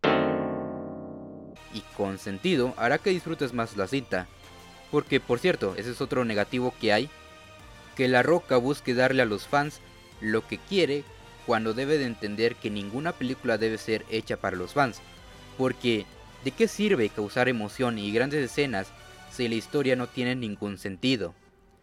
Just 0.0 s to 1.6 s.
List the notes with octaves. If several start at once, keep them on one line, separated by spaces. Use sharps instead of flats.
F#2 D3 D#3 A3 C4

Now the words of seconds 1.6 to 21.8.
y con sentido hará que disfrutes más la cinta. Porque por cierto, ese es otro negativo que hay, que La Roca busque darle a los fans lo que quiere cuando debe de entender que ninguna película debe ser hecha para los fans. Porque, ¿de qué sirve causar emoción y grandes escenas si la historia no tiene ningún sentido?